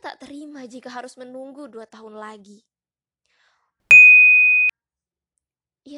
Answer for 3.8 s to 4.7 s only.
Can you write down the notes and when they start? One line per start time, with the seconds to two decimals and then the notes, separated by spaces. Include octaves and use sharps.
3.91 D#7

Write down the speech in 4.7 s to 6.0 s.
Ia